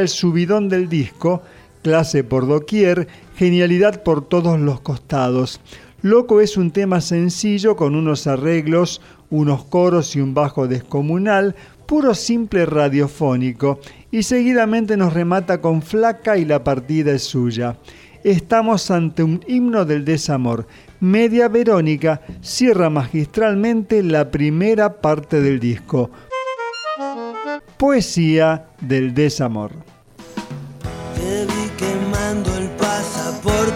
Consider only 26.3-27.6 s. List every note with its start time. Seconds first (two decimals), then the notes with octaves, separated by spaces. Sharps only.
26.31 C5
26.45 C5
26.58 A#4
26.73 F6
26.85 D#5
26.98 C#4
27.14 A#3
27.33 A4
27.45 D4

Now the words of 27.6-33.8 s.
Poesía del Desamor.